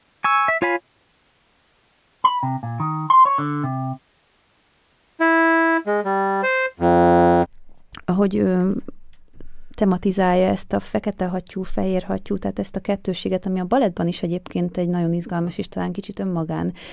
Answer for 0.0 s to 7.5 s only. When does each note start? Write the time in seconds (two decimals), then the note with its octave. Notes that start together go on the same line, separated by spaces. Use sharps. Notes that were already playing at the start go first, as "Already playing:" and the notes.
0.24 G#5 C#6 E6
0.48 E5
0.62 F4 C#5 F5 G#5 B5
2.24 B5
2.43 C3
2.63 A#2
2.80 D#3
3.10 C6
3.25 C#5
3.38 D3
3.64 C3
5.20 E4
5.86 G#3
6.05 G3
6.43 C5
6.79 F2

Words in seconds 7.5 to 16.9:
ahogy tematizálja ezt a fekete hattyú, fehér hattyú, tehát ezt a kettőséget, ami a balettban is egyébként egy nagyon izgalmas, és talán kicsit önmagán